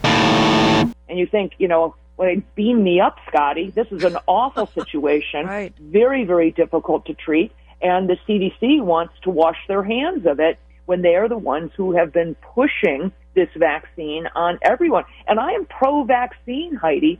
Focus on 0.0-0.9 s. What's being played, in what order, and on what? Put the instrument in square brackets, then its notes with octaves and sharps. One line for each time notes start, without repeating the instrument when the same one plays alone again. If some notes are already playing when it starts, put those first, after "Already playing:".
[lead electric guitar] D#2 A2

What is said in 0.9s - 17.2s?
And you think, you know, when they beam me up, Scotty. This is an awful situation. right. Very, very difficult to treat and the CDC wants to wash their hands of it when they are the ones who have been pushing this vaccine on everyone. And I am pro-vaccine, Heidi.